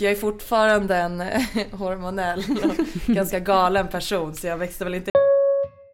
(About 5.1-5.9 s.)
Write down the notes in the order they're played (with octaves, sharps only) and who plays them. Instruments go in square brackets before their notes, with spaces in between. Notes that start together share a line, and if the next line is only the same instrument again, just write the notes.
[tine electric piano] C#5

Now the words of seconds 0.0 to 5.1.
Jag är fortfarande en eh, hormonell och ganska galen person så jag växte väl inte